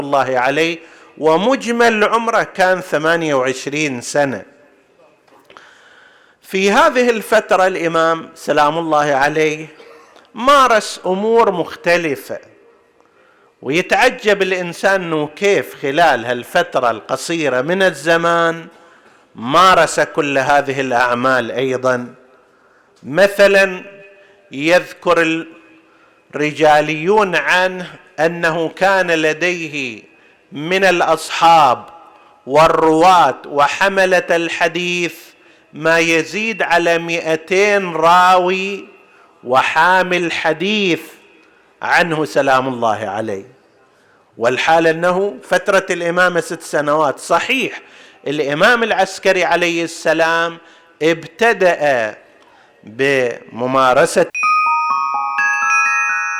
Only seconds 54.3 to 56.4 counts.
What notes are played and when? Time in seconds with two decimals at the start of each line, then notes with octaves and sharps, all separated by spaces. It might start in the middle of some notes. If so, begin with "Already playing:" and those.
54.35 D#7
54.43 D#6 D7
54.66 A#5
54.90 C#6
55.14 G#5
55.38 G#6 E7
55.53 E7
55.62 E6
55.70 D#7
55.85 A#6 E7
56.09 F#6